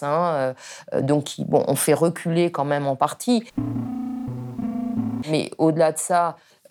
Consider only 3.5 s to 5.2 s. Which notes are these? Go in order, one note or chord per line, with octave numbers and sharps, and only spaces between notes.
A#2 C4 D4
A#3 C4
B2
A#3
A3 B3
A2 A#3 C4